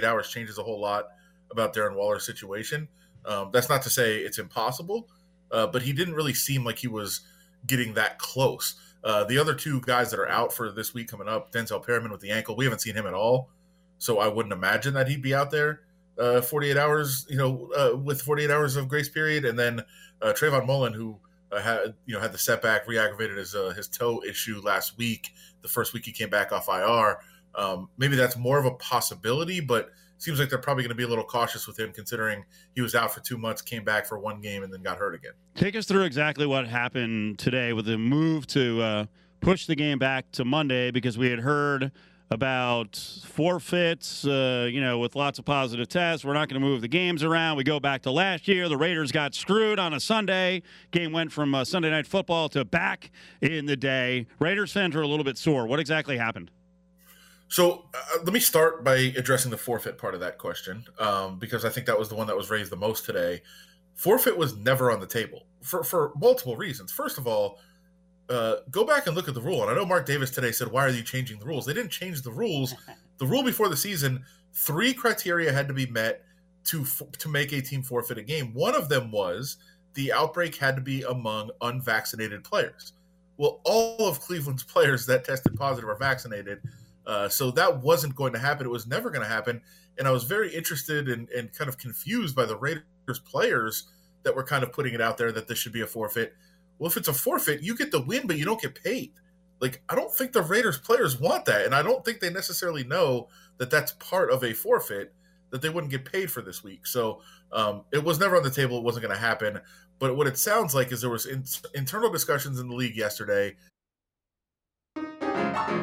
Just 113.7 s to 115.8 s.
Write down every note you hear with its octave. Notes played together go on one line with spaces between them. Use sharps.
D#4
C#4 D#4 G4 G#4
F#2 C#3 F3 G#3 F4
D#5 F#5 A5 A#5 C#6 E6
A1 A#2 G#3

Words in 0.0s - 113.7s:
hours changes a whole lot about Darren Waller's situation. Um, that's not to say it's impossible, uh, but he didn't really seem like he was getting that close. Uh, the other two guys that are out for this week coming up, Denzel Perryman with the ankle, we haven't seen him at all. So I wouldn't imagine that he'd be out there uh, 48 hours, you know, uh, with 48 hours of grace period. And then uh, Trayvon Mullen, who uh, had, you know, had the setback, re-aggravated his, uh, his toe issue last week, the first week he came back off IR. Um, maybe that's more of a possibility, but seems like they're probably going to be a little cautious with him considering he was out for two months, came back for one game, and then got hurt again. Take us through exactly what happened today with the move to uh, push the game back to Monday because we had heard about forfeits, uh, you know, with lots of positive tests. We're not going to move the games around. We go back to last year. The Raiders got screwed on a Sunday. Game went from uh, Sunday night football to back in the day. Raiders fans are a little bit sore. What exactly happened? So uh, let me start by addressing the forfeit part of that question, um, because I think that was the one that was raised the most today. Forfeit was never on the table for for multiple reasons. First of all, uh, go back and look at the rule. And I know Mark Davis today said, "Why are you changing the rules?" They didn't change the rules. the rule before the season, three criteria had to be met to f- to make a team forfeit a game. One of them was the outbreak had to be among unvaccinated players. Well, all of Cleveland's players that tested positive are vaccinated. Uh, so that wasn't going to happen. It was never going to happen. And I was very interested and, and kind of confused by the Raiders players that were kind of putting it out there that this should be a forfeit. Well, if it's a forfeit, you get the win, but you don't get paid. Like, I don't think the Raiders players want that. And I don't think they necessarily know that that's part of a forfeit that they wouldn't get paid for this week. So um, it was never on the table. It wasn't going to happen. But what it sounds like is there was in- internal discussions in the league yesterday.